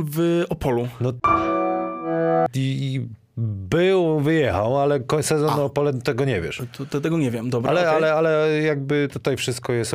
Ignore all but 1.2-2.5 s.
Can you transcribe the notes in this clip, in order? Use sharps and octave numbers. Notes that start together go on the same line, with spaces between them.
F#3 B3 E4 D6
E3 B3 E4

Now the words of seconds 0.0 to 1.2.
w Opolu. No